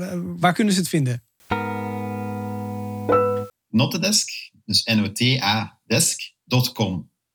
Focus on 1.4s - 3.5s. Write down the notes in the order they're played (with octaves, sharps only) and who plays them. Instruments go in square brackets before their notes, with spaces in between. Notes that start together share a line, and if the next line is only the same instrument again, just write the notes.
[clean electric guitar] G#2 B3 A#4
[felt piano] B4 E6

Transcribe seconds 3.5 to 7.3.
Notadesk, dus notadesk.com.